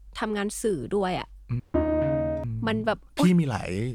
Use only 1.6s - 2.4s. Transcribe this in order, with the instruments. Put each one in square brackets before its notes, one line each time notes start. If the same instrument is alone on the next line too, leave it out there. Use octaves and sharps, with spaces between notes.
[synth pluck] D#2 [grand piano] D#4
[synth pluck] C#3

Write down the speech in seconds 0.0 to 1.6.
ทำงานสื่อด้วยอะอื